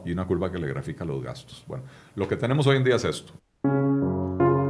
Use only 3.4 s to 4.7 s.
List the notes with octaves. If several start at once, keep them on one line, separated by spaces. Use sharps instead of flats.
C#3 C#4
F#2
C#3 F4